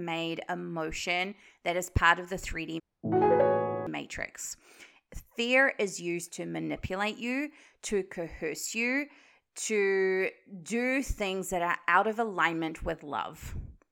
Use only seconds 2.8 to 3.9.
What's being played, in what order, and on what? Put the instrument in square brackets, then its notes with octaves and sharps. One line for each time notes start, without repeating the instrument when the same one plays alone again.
[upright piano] A2 E3
F#4 F#5
G#4 G#5
B4
C#5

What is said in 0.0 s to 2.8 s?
made emotion that is part of the 3D